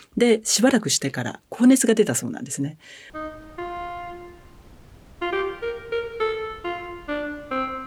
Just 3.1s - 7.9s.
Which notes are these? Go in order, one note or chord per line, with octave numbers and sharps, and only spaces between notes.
D#4
F4
F4
G4
A#4
A#4
A4
F4
D4
C4